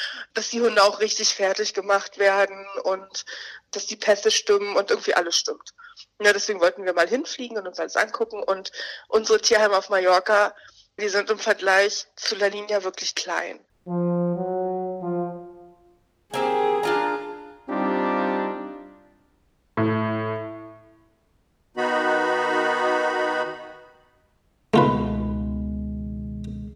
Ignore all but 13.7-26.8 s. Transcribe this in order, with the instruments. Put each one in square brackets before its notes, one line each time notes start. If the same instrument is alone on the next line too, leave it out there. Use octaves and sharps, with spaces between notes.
[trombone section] F3
F#3
F3
[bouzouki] A#3 C4 G4 [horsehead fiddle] G#4
[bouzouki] D4 F4 A#5
[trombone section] G3 C4 D4 D#4 F4 G4
[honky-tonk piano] A2
[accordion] D#3 B3 D#4 F#4 B5
[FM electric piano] C#2 B2 D#3 [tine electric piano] G#3 [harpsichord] A3 F4 B4